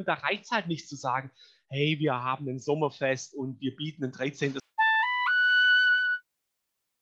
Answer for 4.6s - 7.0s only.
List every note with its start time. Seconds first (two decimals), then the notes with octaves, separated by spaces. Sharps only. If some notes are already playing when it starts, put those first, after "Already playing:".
4.78 A5
5.03 B5
5.26 F#6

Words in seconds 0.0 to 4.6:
Und da reicht es halt nicht zu sagen, hey, wir haben ein Sommerfest und wir bieten ein 13.